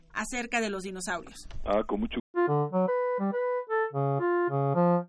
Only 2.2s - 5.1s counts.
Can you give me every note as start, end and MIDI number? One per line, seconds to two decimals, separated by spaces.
2.36 2.46 65
2.48 2.64 50
2.72 2.85 54
2.88 3.19 71
3.20 3.29 55
3.33 3.59 71
3.69 3.84 69
3.93 4.16 49
4.20 4.49 65
4.50 4.71 49
4.75 4.97 53